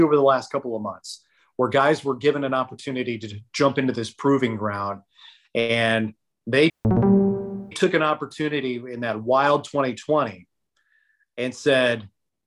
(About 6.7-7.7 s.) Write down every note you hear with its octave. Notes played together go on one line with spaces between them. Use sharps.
A2
F#3
A#2
G3